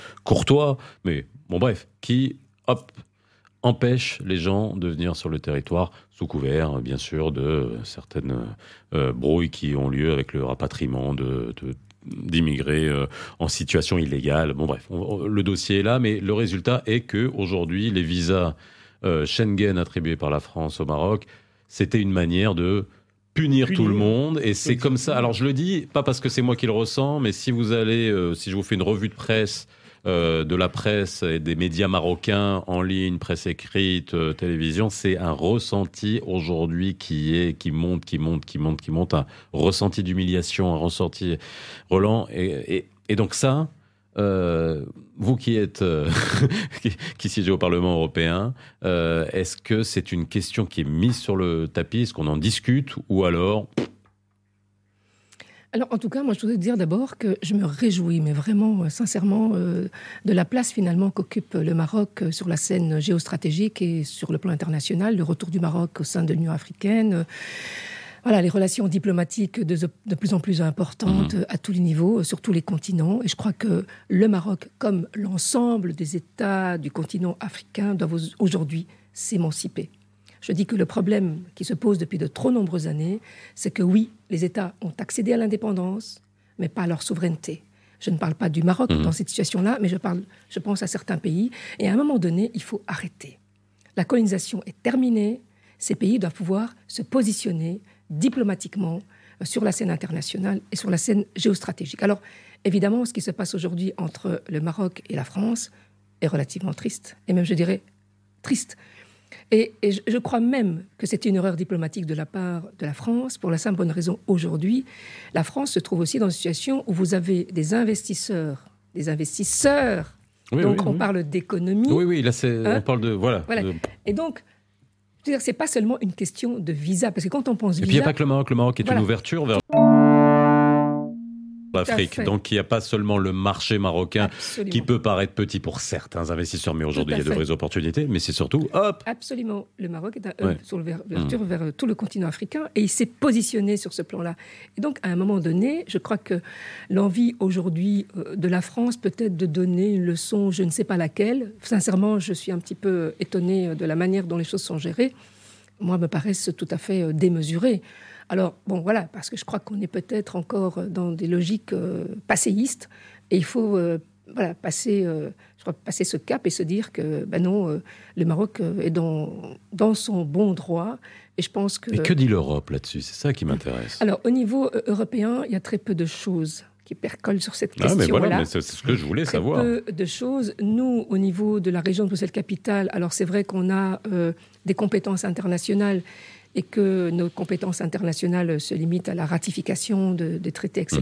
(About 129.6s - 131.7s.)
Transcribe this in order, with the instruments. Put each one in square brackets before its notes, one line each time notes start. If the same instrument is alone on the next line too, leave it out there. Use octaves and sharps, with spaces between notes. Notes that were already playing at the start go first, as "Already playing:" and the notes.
[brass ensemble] D3 D4 [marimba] A#3 E5